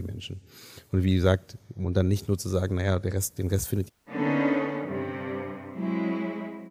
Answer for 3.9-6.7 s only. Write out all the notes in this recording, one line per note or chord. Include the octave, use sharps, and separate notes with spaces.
D3 A#3 B3 C#4 D#4
G2 C3
F#3 G#3 C4 E4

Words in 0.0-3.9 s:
Menschen? Und wie gesagt, und dann nicht nur zu sagen, naja, der Rest, den Rest findet